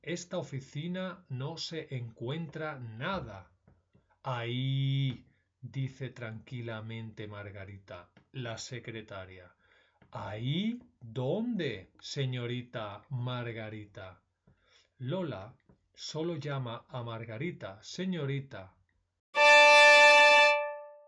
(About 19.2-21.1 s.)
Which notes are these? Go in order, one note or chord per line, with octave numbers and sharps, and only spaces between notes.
D5 A5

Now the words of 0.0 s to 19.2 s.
esta oficina no se encuentra nada. Ahí, dice tranquilamente Margarita, la secretaria. ¿Ahí dónde, señorita Margarita? Lola solo llama a Margarita señorita